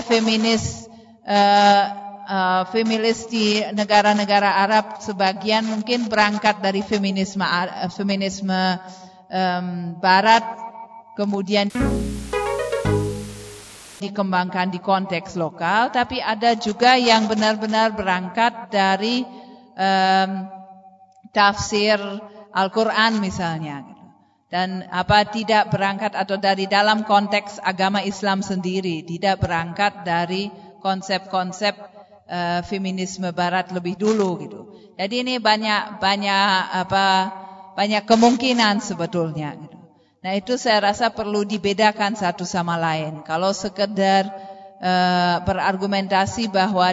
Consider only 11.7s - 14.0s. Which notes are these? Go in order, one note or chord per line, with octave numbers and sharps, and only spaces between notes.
B3
A#1 A#2 G#3 C#4
G#4 B4
A#4 C#5
B4 D#5
A#4 C#5
G#1 G#2 D#3 G#3 G#4 B4